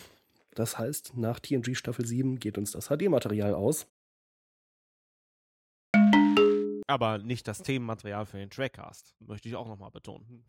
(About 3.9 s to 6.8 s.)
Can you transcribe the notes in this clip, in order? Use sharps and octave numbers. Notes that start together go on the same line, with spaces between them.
G#3
D4
G#4